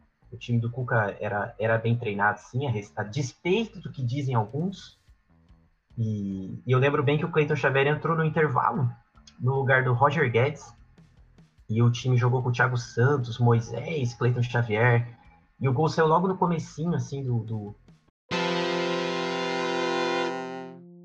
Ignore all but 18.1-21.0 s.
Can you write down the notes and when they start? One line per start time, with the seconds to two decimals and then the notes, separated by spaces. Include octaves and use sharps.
18.32 C3 F3 F4 B4 A5